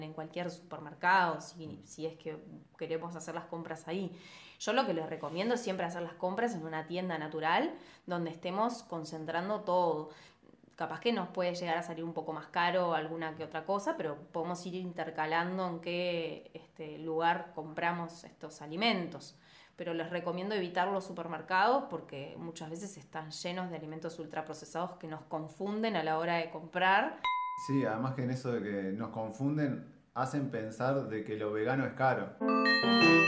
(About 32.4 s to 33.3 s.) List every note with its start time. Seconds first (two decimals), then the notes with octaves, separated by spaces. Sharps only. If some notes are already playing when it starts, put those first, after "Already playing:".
Already playing: A3 C4
32.48 D6
32.65 A#6
32.83 G3 A#3 G7
33.01 E3 G3 E7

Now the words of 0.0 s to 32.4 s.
en cualquier supermercado, si, si, es que queremos hacer las compras ahí. Yo lo que les recomiendo es siempre hacer las compras en una tienda natural donde estemos concentrando todo. Capaz que nos puede llegar a salir un poco más caro alguna que otra cosa, pero podemos ir intercalando en qué este, lugar compramos estos alimentos pero les recomiendo evitar los supermercados porque muchas veces están llenos de alimentos ultraprocesados que nos confunden a la hora de comprar. Sí, además que en eso de que nos confunden hacen pensar de que lo vegano es caro.